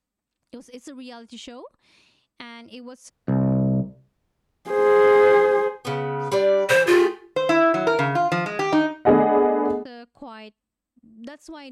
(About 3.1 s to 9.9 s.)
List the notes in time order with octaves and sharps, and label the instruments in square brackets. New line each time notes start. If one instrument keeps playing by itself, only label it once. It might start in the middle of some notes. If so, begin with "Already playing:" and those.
[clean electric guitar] C2
[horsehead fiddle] G#4 C5
[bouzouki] C#3 B3
G3 D4 D5
[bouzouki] C#3 E3 [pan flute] C5
[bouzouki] A3 G4 G#4 [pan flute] F4
[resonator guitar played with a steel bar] C5
E4
F#3
A#4
C#3
F4
F3
G#3
G4
D#4
[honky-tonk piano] A3 B3 D4 G#4 D#5 F#5